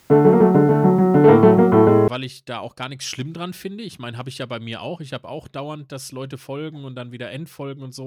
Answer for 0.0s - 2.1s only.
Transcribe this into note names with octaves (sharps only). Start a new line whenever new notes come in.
D3 A3
F#3 A3
A#3
F#3 A3
D3 G#3
D3 A3
F#3
F#3
D3
A3
A2 A#3
F#3 A3
F#3 A#3
A2 A3
A2 G#3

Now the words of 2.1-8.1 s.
Weil ich da auch gar nichts schlimm dran finde. Ich meine, habe ich ja bei mir auch. Ich habe auch dauernd, dass Leute folgen und dann wieder entfolgen und so.